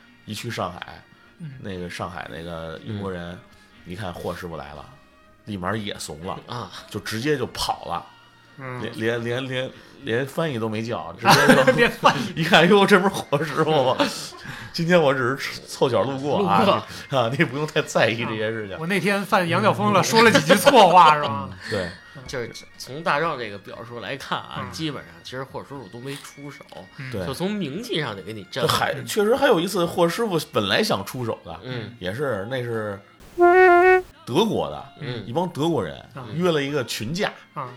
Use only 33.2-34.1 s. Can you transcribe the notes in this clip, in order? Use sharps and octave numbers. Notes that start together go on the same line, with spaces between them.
F4
F#4
F4
F#4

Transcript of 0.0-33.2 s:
一去上海，那个上海那个英国人。一看霍师傅来了，立马也怂了啊，就直接就跑了，连连连连连翻译都没叫， 直接就一看哟，这不是霍师傅吗？今天我只是凑巧路过啊 啊，你不用太在意这些事情。我那天犯羊角风了，说了几句错话 是吧？对，就是从大壮这个表述来看啊，基本上其实霍师傅都没出手，对，就从名气上得给你震。还确实还有一次，霍师傅本来想出手的，嗯，也是那是。